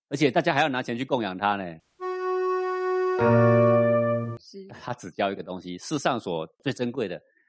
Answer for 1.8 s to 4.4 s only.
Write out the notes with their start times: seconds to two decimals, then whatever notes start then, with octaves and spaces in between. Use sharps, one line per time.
2.01 F#4
3.19 A#2 A#4 D5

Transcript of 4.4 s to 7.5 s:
是，他只教一个东西，世上所最珍贵的，